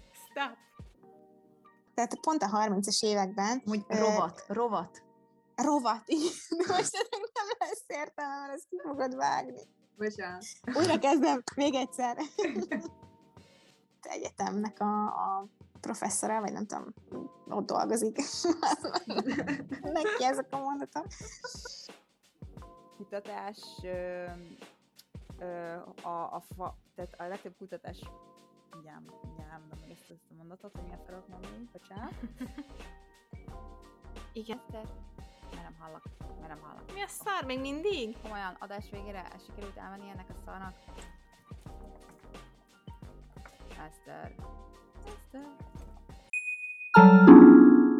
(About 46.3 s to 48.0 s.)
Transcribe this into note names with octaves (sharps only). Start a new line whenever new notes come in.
D#7
F#3 G3 A4 A5 A#5 F6
B3 C#4 D4 E4 F4 G#4